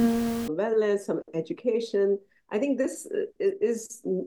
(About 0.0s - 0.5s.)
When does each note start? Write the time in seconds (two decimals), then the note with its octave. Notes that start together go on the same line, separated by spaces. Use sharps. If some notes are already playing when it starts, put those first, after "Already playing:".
Already playing: A#3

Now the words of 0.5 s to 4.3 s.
wellness, some education. I think this is,